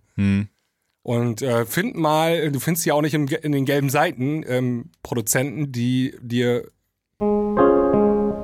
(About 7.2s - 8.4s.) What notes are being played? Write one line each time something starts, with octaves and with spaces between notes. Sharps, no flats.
G#3
C#4 F4 G#4 C5
G#3